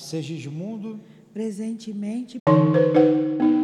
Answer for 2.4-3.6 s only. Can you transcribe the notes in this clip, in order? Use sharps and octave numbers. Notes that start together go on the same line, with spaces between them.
D3 E3 D#4 C#5 C6 C#6
B4 C5
D#4 B4 C5 F#5
B3 D#4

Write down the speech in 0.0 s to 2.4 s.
Segismundo. Presentemente